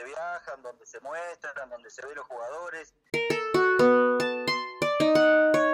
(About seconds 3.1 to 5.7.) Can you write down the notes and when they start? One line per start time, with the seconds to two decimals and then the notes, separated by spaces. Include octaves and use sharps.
3.14 A#4
3.30 A4
3.54 F#4
3.79 B3
4.20 A5
4.48 C6
4.82 D5
5.00 D#4
5.15 F#5
5.54 C#5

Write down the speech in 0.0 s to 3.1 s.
viajan, donde se muestran, donde se ven los jugadores.